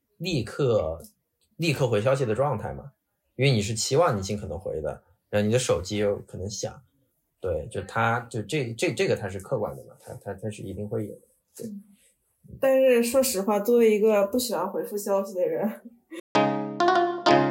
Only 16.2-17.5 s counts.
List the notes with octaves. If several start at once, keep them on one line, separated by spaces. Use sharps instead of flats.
C#3 G#3 D#4
F4
F#4
F4
C#3 G#3 D#4 F4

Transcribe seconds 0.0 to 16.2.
立刻立刻回消息的状态嘛，因为你是期望你尽可能回的，然后你的手机有可能响，对，就他就这这这个它是客观的嘛，它它它是一定会有的。对，但是说实话，作为一个不喜欢回复消息的人，